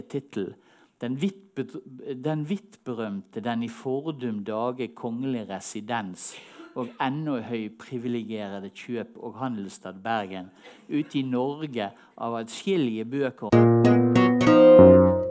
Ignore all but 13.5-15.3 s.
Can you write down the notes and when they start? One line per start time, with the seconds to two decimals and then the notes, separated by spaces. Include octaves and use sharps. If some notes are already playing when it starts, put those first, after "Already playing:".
13.52 A#2 G#3
13.84 G#3 B3
14.15 F#3 B3
14.41 F#3
14.47 F3 D#4
14.79 F#2